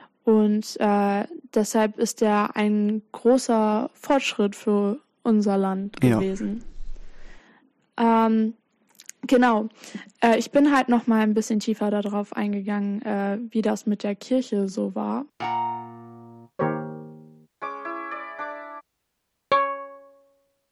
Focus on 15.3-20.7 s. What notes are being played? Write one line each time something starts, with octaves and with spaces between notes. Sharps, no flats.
A#2 F#5 A#5
D#3 A#3 G4 A#4 C5 C#5
G#3 C#4 D6
E4
D5
D4 D6
C#5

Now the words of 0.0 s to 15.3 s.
Und äh, deshalb ist er ein großer Fortschritt für unser Land Ja. Ähm, genau. Äh, ich bin halt noch mal ein bisschen tiefer darauf eingegangen, äh, wie das mit der Kirche so war,